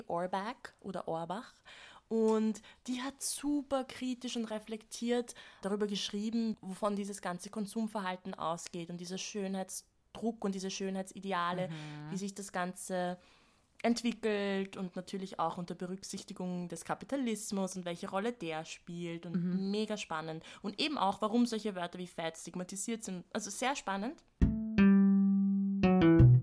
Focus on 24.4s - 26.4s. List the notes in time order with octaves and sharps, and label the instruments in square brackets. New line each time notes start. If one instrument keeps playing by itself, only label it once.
[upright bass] A3
G3
F#3
E3
B2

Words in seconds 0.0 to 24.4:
Orbach oder Orbach und die hat super kritisch und reflektiert darüber geschrieben, wovon dieses ganze Konsumverhalten ausgeht und dieser Schönheits Druck und diese Schönheitsideale, mhm. wie sich das Ganze entwickelt und natürlich auch unter Berücksichtigung des Kapitalismus und welche Rolle der spielt und mhm. mega spannend. Und eben auch, warum solche Wörter wie Fat stigmatisiert sind. Also sehr spannend.